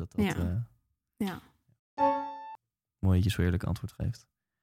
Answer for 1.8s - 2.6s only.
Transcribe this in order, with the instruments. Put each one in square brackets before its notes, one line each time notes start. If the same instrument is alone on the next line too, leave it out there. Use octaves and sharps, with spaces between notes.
[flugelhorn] C#4 [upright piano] A5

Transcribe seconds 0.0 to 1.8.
Dat dat Ja. Ja.